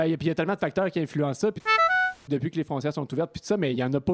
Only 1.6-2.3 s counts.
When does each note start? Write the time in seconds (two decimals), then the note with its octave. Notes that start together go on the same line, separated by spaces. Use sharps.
1.67 A4
1.78 E5
1.89 F#5